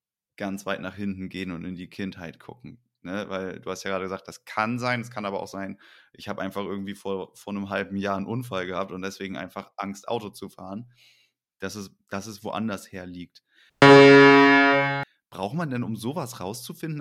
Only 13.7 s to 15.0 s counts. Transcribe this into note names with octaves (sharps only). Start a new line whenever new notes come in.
C#3